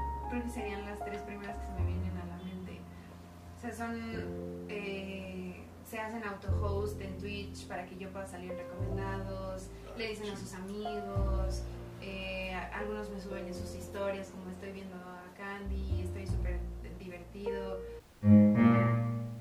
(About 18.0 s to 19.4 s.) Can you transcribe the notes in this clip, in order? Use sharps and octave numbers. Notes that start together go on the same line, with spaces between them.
G#2
A#2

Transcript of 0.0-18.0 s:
Creo que serían las tres primeras que se me vienen a la mente. O sea, son... eh, se hacen auto-host en Twitch para que yo pueda salir en recomendados, le dicen a sus amigos, eh, a- algunos me suben en sus historias como estoy viendo a Candy, estoy súper divertido.